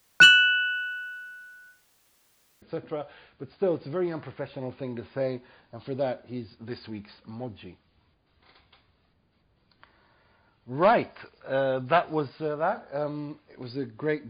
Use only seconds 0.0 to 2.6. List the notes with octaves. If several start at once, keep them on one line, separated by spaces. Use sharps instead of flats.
F#6 E7 F#7